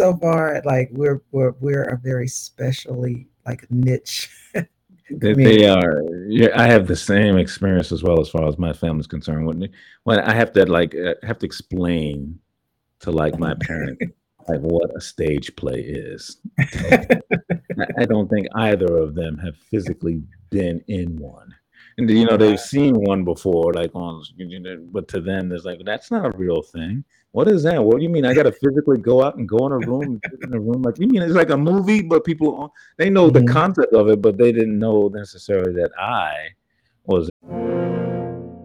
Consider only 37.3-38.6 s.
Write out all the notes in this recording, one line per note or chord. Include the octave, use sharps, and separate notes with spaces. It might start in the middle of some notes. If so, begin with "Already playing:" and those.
F2 B2 F3 A#3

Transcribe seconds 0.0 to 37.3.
so far like we're we're we're a very specially like niche They, they are. Yeah, I have the same experience as well as far as my family's concerned. When when I have to like I have to explain to like my parents like what a stage play is. I don't think either of them have physically been in one. And you know they've seen one before, like on, but to them, there's like that's not a real thing. What is that? What do you mean? I got to physically go out and go in a room, in a room like you mean it's like a movie, but people they know mm-hmm. the concept of it, but they didn't know necessarily that I was